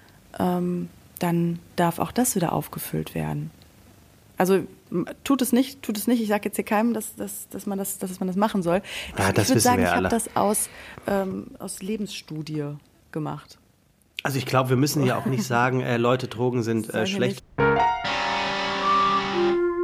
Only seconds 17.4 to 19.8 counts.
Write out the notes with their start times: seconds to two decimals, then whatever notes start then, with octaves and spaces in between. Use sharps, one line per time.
17.58 C#2 A#4
17.76 F5 F#5 A#5
18.05 G3 C#4
18.81 D6
19.33 F4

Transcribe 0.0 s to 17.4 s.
ähm, dann darf auch das wieder aufgefüllt werden. Also tut es nicht, tut es nicht. Ich sage jetzt hier keinem, dass, dass, dass, man das, dass man das machen soll. Ich, ich würde sagen, ich habe das aus, ähm, aus Lebensstudie gemacht. Also ich glaube, wir müssen ja auch nicht sagen, äh, Leute, Drogen sind äh, schlecht